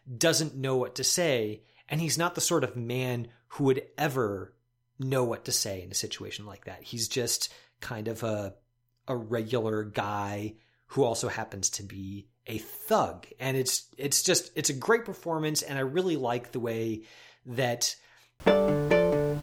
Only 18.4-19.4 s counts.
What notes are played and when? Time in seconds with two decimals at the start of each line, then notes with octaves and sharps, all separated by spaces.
18.46 G2 A4 D5
18.68 D3
18.91 F3 A4 D5
19.12 D3